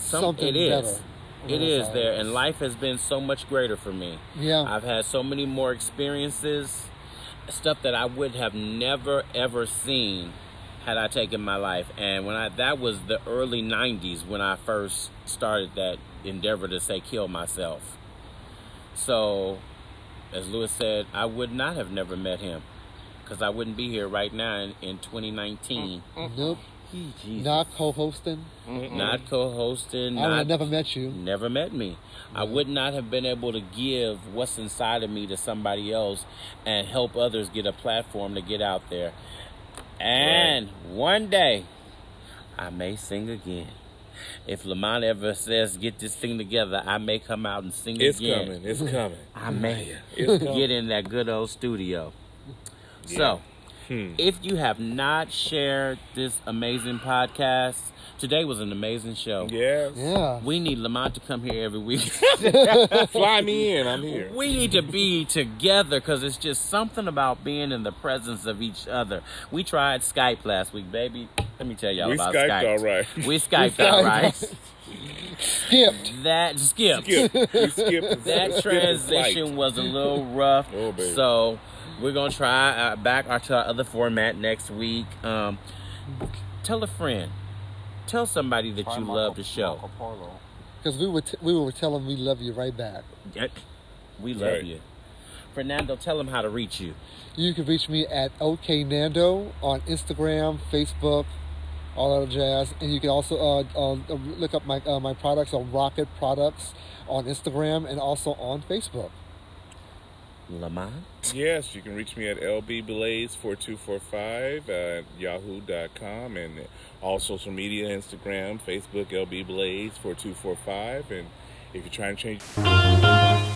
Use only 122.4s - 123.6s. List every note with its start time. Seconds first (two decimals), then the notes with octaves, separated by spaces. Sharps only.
122.57 G#2
122.66 F#2 F4
122.84 F#2
123.03 G#2 F4
123.22 G#2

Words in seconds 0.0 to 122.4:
some, Something it is. It the is there, and life has been so much greater for me. Yeah, I've had so many more experiences, stuff that I would have never ever seen had I taken my life. And when I that was the early '90s when I first started that endeavor to say kill myself. So, as Lewis said, I would not have never met him because I wouldn't be here right now in, in 2019. nope, Gee, Jesus. not co-hosting. not co-hosting, I would not have never met you. never met me. I mm-hmm. would not have been able to give what's inside of me to somebody else and help others get a platform to get out there. And one day, I may sing again. If Lamont ever says, get this thing together, I may come out and sing It's again. It's coming. It's coming. I may It's coming. get in that good old studio. So, Hmm. if you have not shared this amazing podcast, today was an amazing show. Yes. Yeah, We need Lamont to come here every week. Fly me in. I'm here. we need to be together because it's just something about being in the presence of each other. We tried Skype last week, baby. Let me tell y'all about Skype. We about Skyped Skype. all right. We Skyped Skyped. all right. skipped. That skipped. Skip. We skipped. That transition was a little rough. Oh, baby. So we're gonna try uh, back our to our other format next week. Um, tell a friend. Tell somebody that Try you Marco- love the show. Because we were t- we were telling we love you right back. Yep. We love Right. you. Fernando, tell them how to reach you. You can reach me at OKNando on Instagram, Facebook, all that jazz, and you can also uh, uh, look up my uh, my products on Rokit Products on Instagram and also on Facebook. Lamont. Yes, you can reach me at lbblaze4245 at yahoo.com and all social media, Instagram, Facebook, lbblaze4245. And if you're trying to change